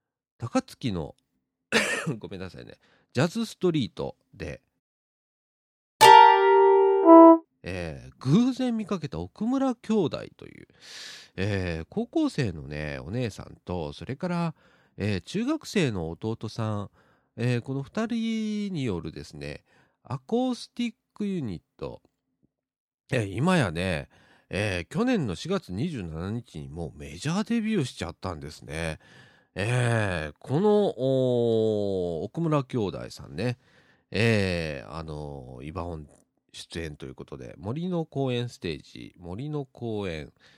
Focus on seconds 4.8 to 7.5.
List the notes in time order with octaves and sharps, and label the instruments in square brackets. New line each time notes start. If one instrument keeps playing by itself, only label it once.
[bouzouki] G4 A#4 A5
[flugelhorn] E4